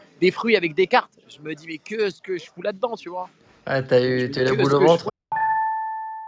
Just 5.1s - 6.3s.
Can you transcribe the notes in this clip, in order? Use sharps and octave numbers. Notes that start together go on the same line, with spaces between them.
A5 A6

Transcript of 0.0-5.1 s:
des fruits avec des cartes. Je me dis, mais que ce que je fous là-dedans, tu vois Ouais, t'as eu, eu la que boule au que ventre.